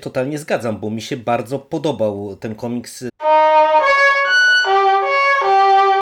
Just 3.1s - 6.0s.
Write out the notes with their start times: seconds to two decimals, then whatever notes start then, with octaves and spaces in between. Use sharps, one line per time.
3.23 D#4
3.82 C#5
4.27 F#6
4.67 G4
5.04 C#5
5.44 G4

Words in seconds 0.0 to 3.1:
totalnie zgadzam, bo mi się bardzo podobał ten komiks,